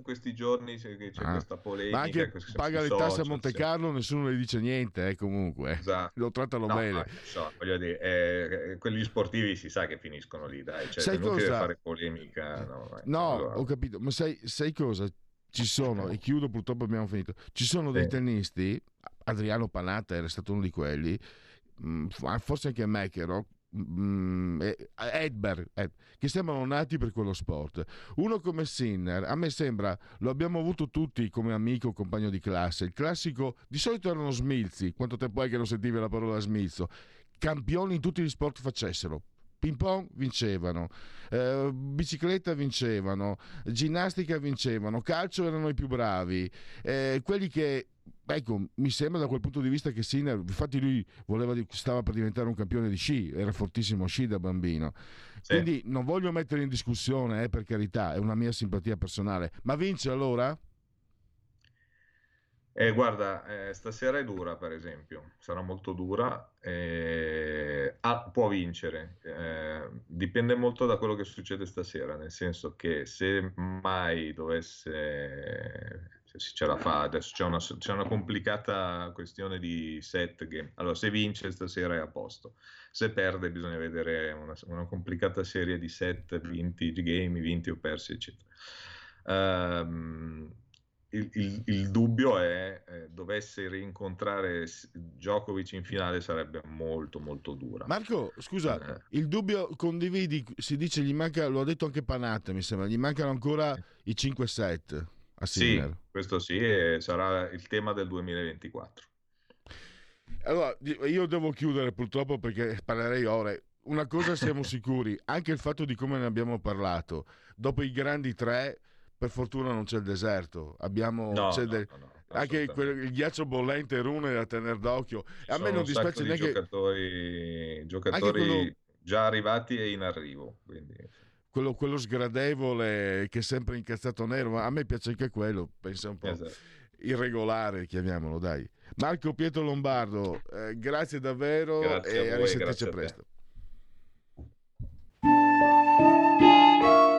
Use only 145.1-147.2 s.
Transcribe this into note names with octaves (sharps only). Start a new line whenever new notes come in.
B3 D4 A5
D5
D4 E4 D#5
D4 F4 G#4
A#4 E5 F5 C#6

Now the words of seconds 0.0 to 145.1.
in questi giorni c'è, c'è ah. questa polemica, ma anche paga le tasse a Monte Carlo, nessuno le dice niente, eh, comunque esatto. lo trattano no, bene. So, voglio dire, eh, eh, quelli sportivi si sa che finiscono lì, dai, cioè, sai cosa? fare polemica. No, no allora... ho capito, ma sai, sai cosa? Ci sono, e chiudo purtroppo abbiamo finito, ci sono dei tennisti, Adriano Panatta era stato uno di quelli, mm, forse anche Mecchero, Mm, Edberg, Ed, che sembrano nati per quello sport. Uno come Sinner, a me sembra, lo abbiamo avuto tutti come amico compagno di classe. Il classico, di solito erano smilzi, quanto tempo è che non sentivi la parola smilzo? Campioni in tutti gli sport facessero. Ping pong vincevano, eh, bicicletta vincevano, ginnastica vincevano, calcio erano i più bravi, eh, quelli che ecco, mi sembra da quel punto di vista che Sinner, infatti lui voleva, stava per diventare un campione di sci, era fortissimo sci da bambino. Sì. Quindi non voglio mettere in discussione, eh, per carità, è una mia simpatia personale, ma vince allora? Eh, guarda, eh, stasera è dura, per esempio, sarà molto dura, eh, ah, può vincere, eh, dipende molto da quello che succede stasera, nel senso che se mai dovesse, se ce la fa, adesso c'è una, c'è una complicata questione di set game, allora se vince stasera è a posto, se perde bisogna vedere una, una complicata serie di set vinti, game, vinti o persi, eccetera. Um, il, il, il, dubbio è eh, dovesse rincontrare Djokovic in finale sarebbe molto molto dura. Marco, scusa, eh. il dubbio condividi, si dice gli manca, lo ha detto anche Panatta, mi sembra, gli mancano ancora i 5 set a Sinner. Sì, questo sì, e sarà il tema del 2024. Allora, io devo chiudere purtroppo perché parlerei ore. Una cosa siamo sicuri, anche il fatto di come ne abbiamo parlato, dopo i grandi tre per fortuna non c'è il deserto, abbiamo no, no, de... no, anche quel, il ghiaccio bollente Rune da tenere d'occhio. E a me non dispiace neanche giocatori, giocatori quello... già arrivati e in arrivo. Quindi... Quello, quello, sgradevole che è sempre incazzato nero, ma a me piace anche quello, pensa un po'. Esatto. Irregolare, chiamiamolo, dai. Marco Pietro Lombardo, eh, grazie davvero grazie e a, a risentirci presto.